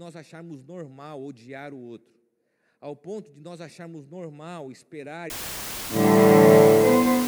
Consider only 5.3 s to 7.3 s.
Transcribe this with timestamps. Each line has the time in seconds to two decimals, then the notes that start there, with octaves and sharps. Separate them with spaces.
5.93 A2 D3 E3 G3
6.82 B3 C5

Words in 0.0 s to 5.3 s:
nós acharmos normal odiar o outro. Ao ponto de nós acharmos normal esperar